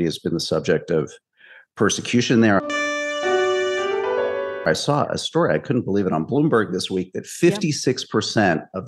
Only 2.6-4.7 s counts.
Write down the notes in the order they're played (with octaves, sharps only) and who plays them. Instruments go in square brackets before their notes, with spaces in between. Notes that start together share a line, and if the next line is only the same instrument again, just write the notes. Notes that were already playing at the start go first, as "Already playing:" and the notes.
Already playing: [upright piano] D4
[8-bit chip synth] D5
[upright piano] F#4
G4
A4
B4
C#5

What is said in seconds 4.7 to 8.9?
I saw a story, I couldn't believe it on Bloomberg this week, that 56% of